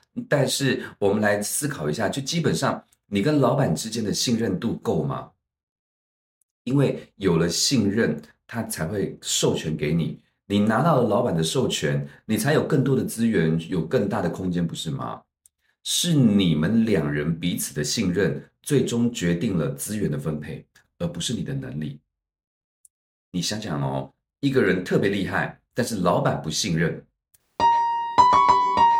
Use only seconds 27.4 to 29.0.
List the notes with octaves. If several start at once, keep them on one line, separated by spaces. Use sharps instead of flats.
A#5
B5
C#6
B5
A#5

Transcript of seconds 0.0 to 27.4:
但是我们来思考一下，就基本上你跟老板之间的信任度够吗？因为有了信任。他才会授权给你，你拿到了老板的授权，你才有更多的资源，有更大的空间，不是吗？是你们两人彼此的信任，最终决定了资源的分配，而不是你的能力。你想想哦，一个人特别厉害，但是老板不信任，